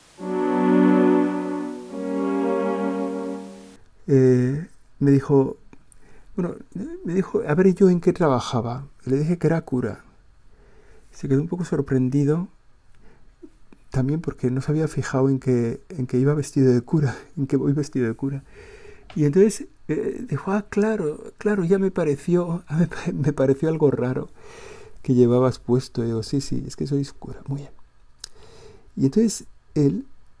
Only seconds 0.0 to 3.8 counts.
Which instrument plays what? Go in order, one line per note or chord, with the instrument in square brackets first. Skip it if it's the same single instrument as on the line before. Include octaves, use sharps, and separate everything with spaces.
[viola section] F#3 B3 D4
G3 A#3 C#4